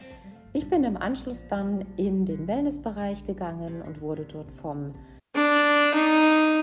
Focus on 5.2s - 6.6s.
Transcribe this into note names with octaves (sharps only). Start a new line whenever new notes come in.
D4
D#4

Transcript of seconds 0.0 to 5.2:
Ich bin im Anschluss dann in den Wellnessbereich gegangen und wurde dort vom